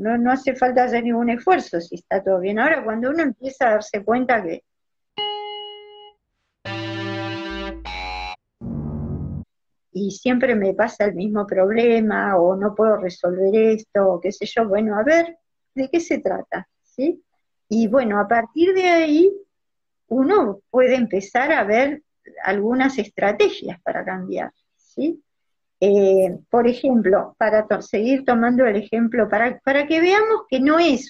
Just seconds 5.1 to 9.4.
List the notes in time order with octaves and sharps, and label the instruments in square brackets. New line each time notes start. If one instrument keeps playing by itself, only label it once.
[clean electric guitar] G#4
[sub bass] A2 [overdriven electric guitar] G3 D5 [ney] E4
[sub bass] A1
[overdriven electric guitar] F#5 G#5
[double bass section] F#1 D2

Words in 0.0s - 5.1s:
No, no hace falta hacer ningún esfuerzo si está todo bien. Ahora, cuando uno empieza a darse cuenta que,